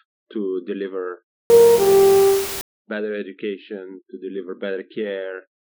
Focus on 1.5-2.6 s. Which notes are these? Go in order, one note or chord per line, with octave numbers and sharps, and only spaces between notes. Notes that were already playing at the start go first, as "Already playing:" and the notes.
Already playing: A2 F3 A#4
G4